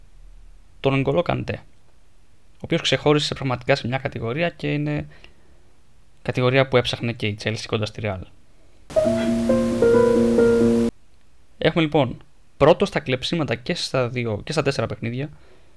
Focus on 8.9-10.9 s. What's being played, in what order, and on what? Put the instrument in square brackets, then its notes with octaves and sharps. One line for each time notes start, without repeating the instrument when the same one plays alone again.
[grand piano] D#5
A#2 E5
A#2
A#2 C5
A#2
A#4
A#2 B4
A#2
A#2 A#4
A#2